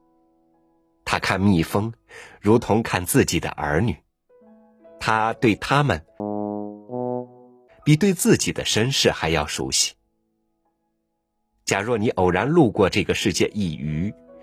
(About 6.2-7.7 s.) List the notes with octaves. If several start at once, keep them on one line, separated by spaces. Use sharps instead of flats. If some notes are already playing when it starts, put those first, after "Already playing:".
Already playing: G#2
B2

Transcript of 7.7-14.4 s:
比对自己的身世还要熟悉。假若你偶然路过这个世界一隅，